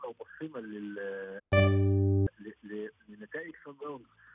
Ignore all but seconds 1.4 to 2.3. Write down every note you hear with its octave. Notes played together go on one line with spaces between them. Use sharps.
G2 D5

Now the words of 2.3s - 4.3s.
لنتائج سان داونز